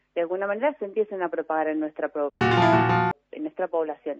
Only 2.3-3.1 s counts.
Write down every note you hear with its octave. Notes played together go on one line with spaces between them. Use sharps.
A#2 F#4
F4
F3 E4
A#2 F#4
F3